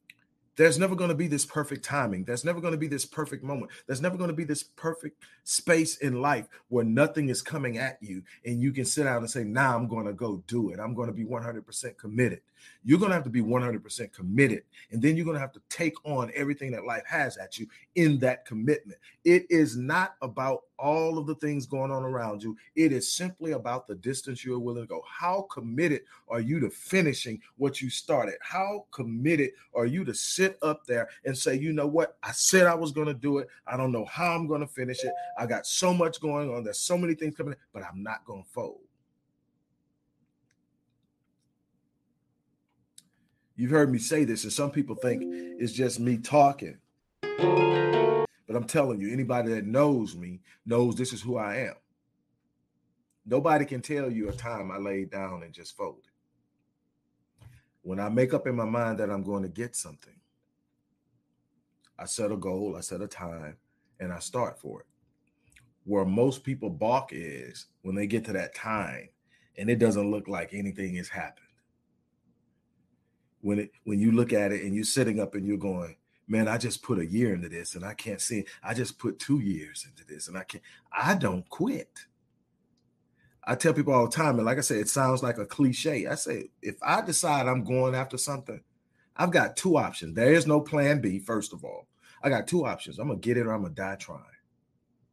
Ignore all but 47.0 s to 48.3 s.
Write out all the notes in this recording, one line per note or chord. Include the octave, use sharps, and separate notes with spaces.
G#4
D3 F3 F#3
F5 G#5
B4 G5 A#5
A3 A#3 F#4